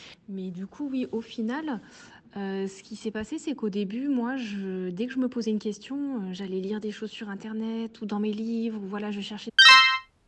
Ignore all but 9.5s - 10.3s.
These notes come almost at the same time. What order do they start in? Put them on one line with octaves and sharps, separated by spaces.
G6 A#6 E6 C6